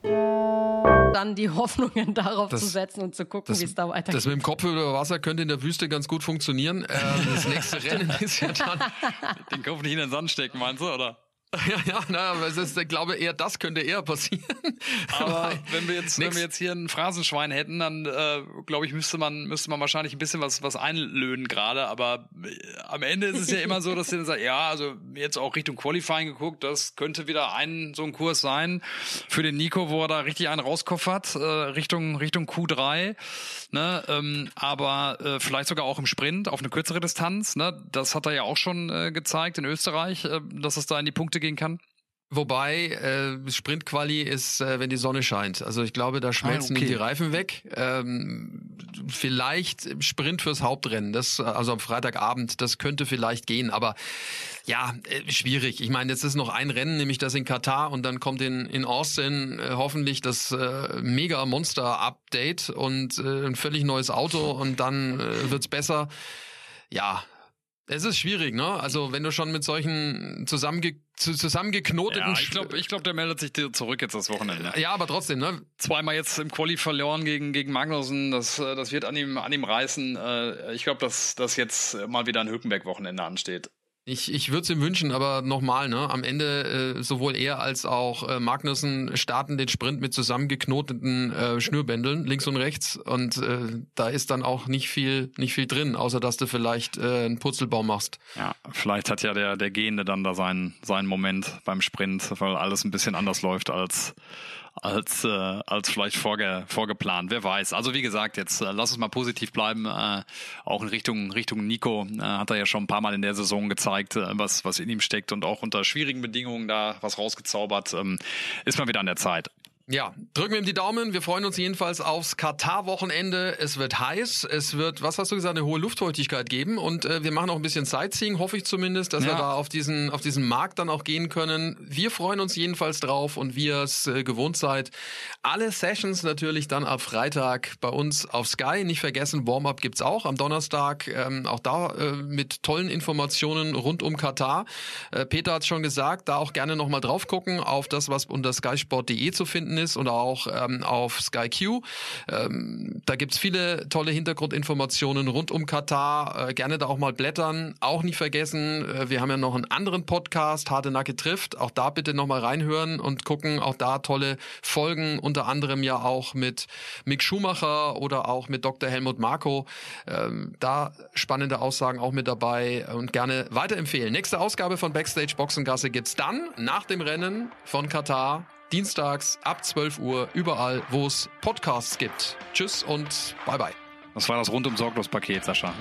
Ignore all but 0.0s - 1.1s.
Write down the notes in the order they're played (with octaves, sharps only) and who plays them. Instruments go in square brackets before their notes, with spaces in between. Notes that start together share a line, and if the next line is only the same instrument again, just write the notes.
[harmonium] A3 [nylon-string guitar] G#4 A4
[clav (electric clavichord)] C2 [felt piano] C#6 G6